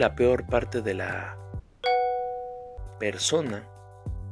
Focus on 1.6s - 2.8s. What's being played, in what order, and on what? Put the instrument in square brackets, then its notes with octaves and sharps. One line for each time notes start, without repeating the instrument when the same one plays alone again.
[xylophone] B4 F#5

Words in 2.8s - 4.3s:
persona,